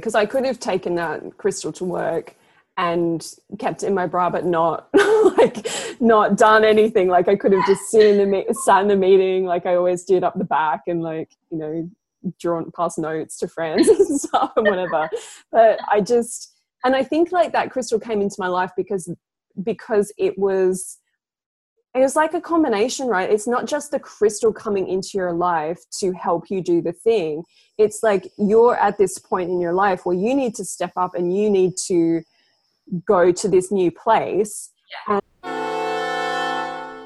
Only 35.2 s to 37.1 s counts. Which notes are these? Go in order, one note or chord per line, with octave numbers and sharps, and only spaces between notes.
E3 C4 F#4 A4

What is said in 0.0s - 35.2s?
Because I could have taken that crystal to work and kept in my bra, but not like not done anything. Like I could have just sat in the me- sat in the meeting, like I always did up the back, and like you know, drawn past notes to friends and stuff and whatever. But I just and I think like that crystal came into my life because because it was it was like a combination, right? It's not just the crystal coming into your life to help you do the thing. It's like you're at this point in your life where you need to step up and you need to go to this new place. Yeah.